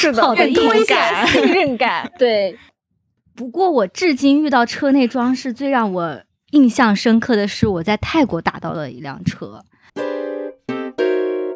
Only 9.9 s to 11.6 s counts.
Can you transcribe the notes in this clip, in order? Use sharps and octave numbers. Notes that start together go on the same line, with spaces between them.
D4 G4 G#4 B4 C5 D5
C4 G4 A4 D#5
D#4 F#4 A#4 C5 C#5 E5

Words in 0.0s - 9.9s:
好的印象、信任感。对。不过我至今遇到车内装饰最让我印象深刻的是我在泰国打到了一辆车。